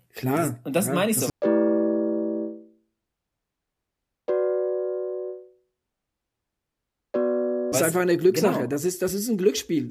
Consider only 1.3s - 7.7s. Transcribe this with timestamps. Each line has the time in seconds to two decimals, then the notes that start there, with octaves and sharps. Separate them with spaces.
1.42 A3 E4 G4 B4 D5
4.28 F#4 B4 D5
7.14 B3 F#4 B4 D5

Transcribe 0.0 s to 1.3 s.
klar und das ja, meine ich das so.